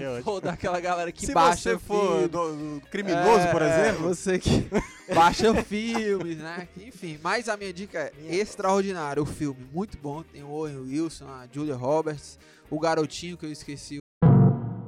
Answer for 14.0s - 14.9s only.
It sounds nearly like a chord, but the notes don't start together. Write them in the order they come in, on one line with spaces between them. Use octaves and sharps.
E3 C#3 A#2 F#3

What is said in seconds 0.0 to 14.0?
se hoje. for daquela galera que Se baixa você for do, do criminoso, é, por é, exemplo, você que baixa filmes, né? Enfim, mas a minha dica é extraordinário. O filme, muito bom. Tem o Owen Wilson, a Julia Roberts, o garotinho que eu esqueci